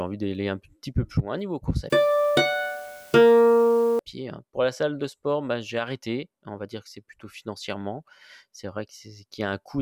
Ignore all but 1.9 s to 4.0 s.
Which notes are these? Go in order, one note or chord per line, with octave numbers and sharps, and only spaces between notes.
D5
F#5
A#3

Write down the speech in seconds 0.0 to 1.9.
envie d'aller un petit peu plus loin niveau course à